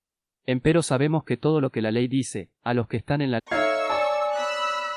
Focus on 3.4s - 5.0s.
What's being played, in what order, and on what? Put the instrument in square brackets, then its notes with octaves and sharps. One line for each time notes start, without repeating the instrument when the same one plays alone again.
[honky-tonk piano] D#4 F5 G#6 [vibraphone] A4 C#5 E5 [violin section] C#6 E6
[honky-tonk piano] C#5 D5 A5 [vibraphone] G#5
[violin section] B5 E6 F#6 [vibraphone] D#6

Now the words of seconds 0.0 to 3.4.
Empero sabemos que todo lo que la ley dice, a los que están en la